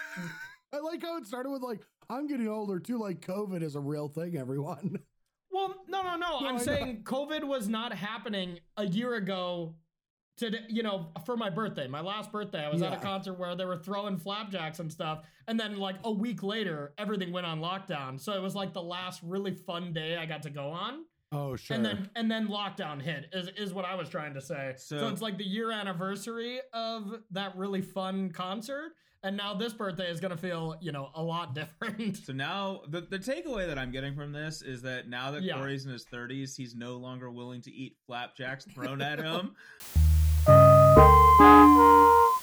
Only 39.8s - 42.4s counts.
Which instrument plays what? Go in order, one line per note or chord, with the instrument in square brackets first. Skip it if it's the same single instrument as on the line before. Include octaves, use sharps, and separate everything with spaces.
[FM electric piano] D#2
[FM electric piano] G2 C#3 [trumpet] D#5
[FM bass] D2 [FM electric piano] A4 A#4 G5 [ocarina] C6
[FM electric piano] D4 F#5 [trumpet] G#4
[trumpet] A#4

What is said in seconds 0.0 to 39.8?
I like how it started with like, I'm getting older too. Like COVID is a real thing, everyone. Well, no, no, no. No, I'm I saying COVID was not happening a year ago. To you know, for my birthday, my last birthday, I was at a concert where they were throwing flapjacks and stuff, and then like a week later, everything went on lockdown. So it was like the last really fun day I got to go on, Oh, sure. and then and then lockdown hit. Is is what I was trying to say. So, So- it's like the year anniversary of that really fun concert, and now this birthday is gonna feel you know a lot different. So now the the takeaway that I'm getting from this is that now that Yeah. Corey's in his 30s, he's no longer willing to eat flapjacks thrown at him